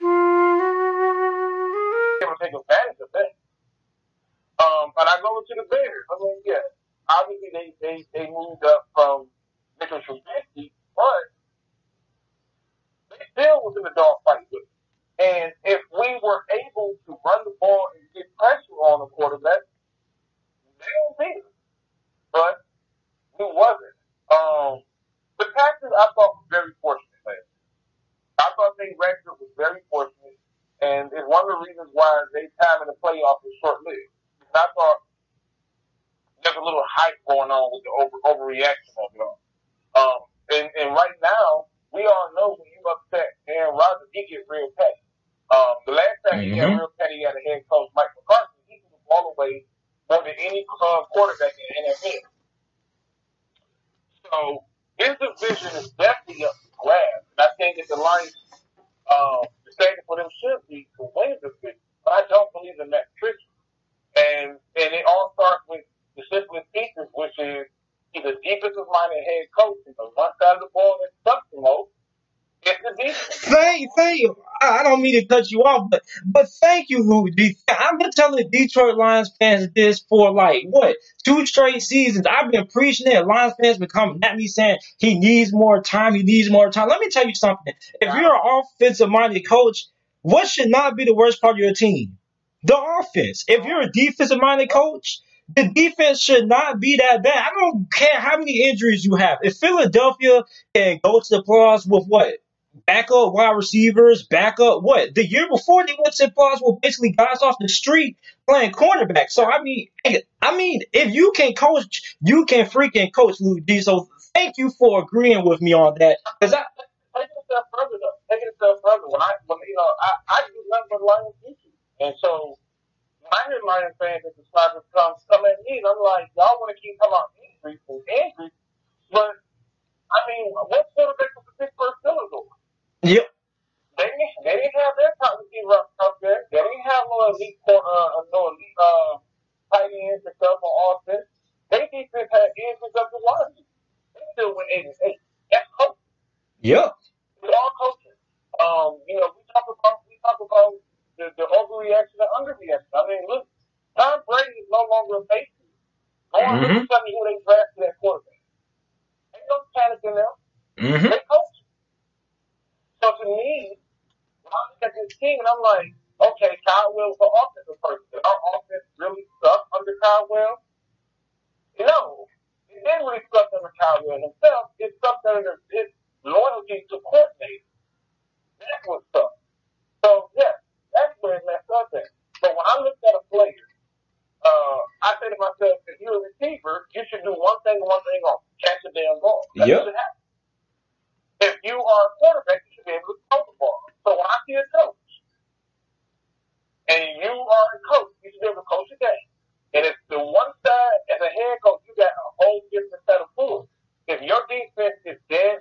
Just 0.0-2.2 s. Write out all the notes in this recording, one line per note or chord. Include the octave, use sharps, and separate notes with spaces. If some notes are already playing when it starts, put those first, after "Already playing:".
F4
F#4
G#4
A#4